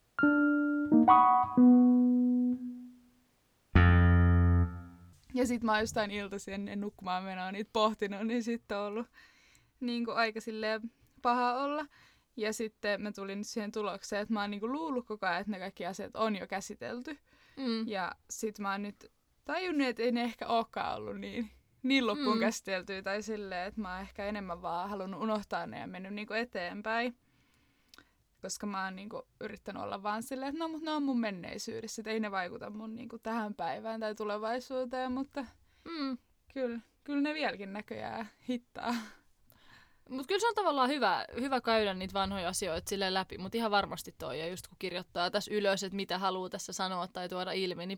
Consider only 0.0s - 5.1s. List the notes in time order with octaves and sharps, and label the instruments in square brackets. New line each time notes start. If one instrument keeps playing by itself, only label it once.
[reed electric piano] D4 F6
A#3 D#4
F#5 B5 C#6 D#6
B3
[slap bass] F2